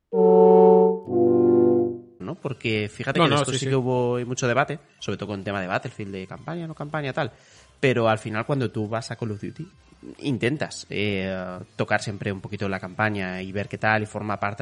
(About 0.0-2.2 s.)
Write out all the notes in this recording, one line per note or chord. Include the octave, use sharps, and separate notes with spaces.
F#3 G4 A4
G2 B2 F4